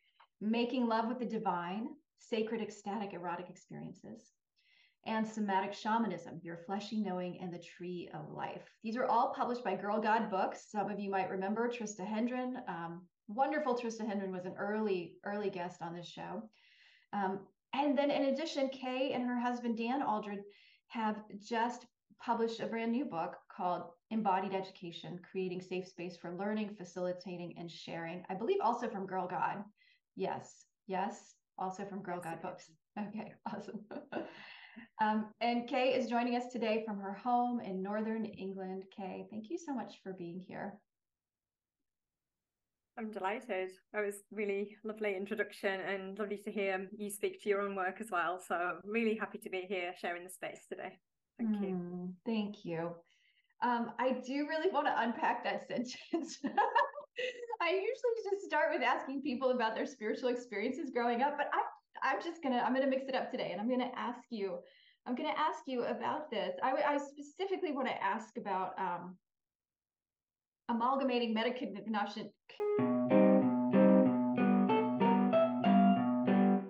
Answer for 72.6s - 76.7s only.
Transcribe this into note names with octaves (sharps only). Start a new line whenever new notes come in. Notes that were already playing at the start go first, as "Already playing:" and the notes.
Already playing: G#4
B2
G3 C4 D#4
B2
G3 C4 D#4
B2
G3 B3
B2 A4
G3 B3 A#4
B2 E5
G3 B3 F5
B2
G3 B3